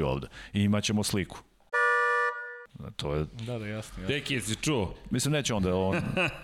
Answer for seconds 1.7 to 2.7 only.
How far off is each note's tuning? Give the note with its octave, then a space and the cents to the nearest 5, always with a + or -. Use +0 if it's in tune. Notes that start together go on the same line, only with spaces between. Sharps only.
B4 -40 D5 +0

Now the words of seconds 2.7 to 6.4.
To je... Da, da, jasno. jasno. Deki, jesi čuo? Mislim, neće onda, on